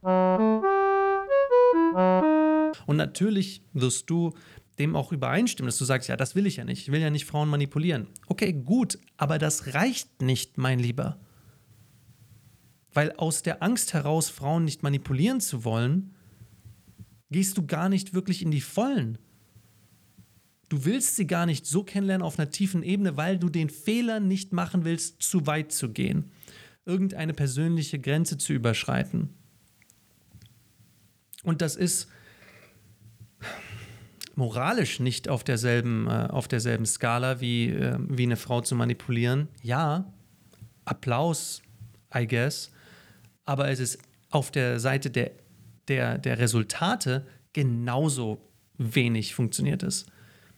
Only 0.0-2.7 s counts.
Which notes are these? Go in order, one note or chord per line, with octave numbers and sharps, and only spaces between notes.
F#3
A3
G4
C#5
B4
E4
F#3
D#4